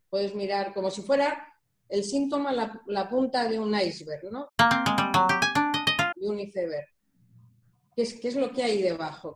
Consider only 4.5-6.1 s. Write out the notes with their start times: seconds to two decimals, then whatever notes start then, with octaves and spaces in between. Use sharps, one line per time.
4.59 A#3
4.71 C4
4.86 G#3
4.98 G3
5.14 F#3
5.29 G4
5.42 G#5
5.55 D4
5.74 D#5
5.87 D#5
5.99 F4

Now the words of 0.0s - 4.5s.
Puedes mirar como si fuera el síntoma, la, la punta de un iceberg, ¿no?